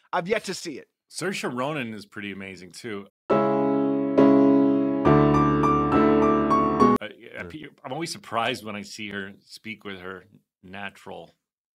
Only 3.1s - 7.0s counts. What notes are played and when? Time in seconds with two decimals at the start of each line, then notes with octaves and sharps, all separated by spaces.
3.30 C#3 G#3 C#4 E4 E6
4.17 C#3 G#3 C#4 E4
5.05 D2 D3 A3 E4 D6
5.34 D6
5.63 D6
5.92 D2 D3 A3 E4 E6
6.22 D6
6.50 C#6
6.80 B2 G#3 C#6